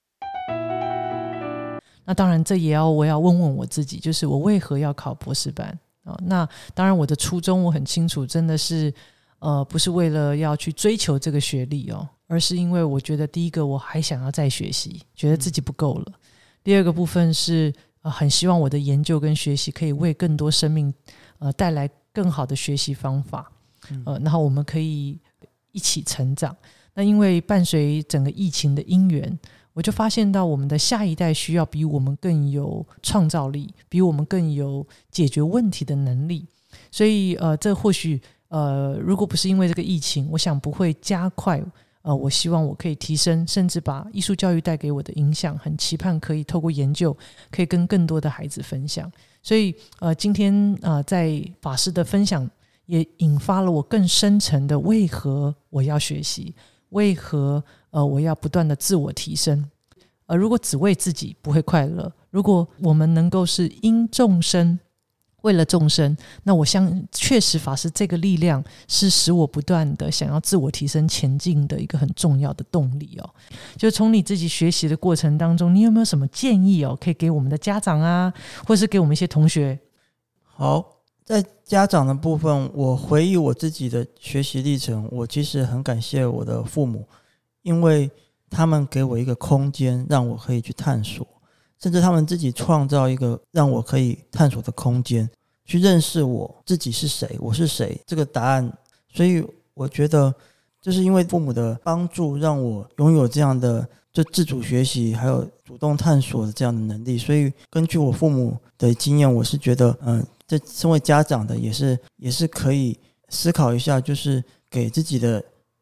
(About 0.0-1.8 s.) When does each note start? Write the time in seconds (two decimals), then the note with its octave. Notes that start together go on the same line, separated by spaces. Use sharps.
0.22 G5
0.34 F#5
0.48 A#2 E4 E5
0.69 F#4 F#5
0.81 G5
0.90 F#4 F#5
1.03 F#5
1.10 A#2 E4 E5
1.23 F#5
1.33 E5
1.41 D4 D5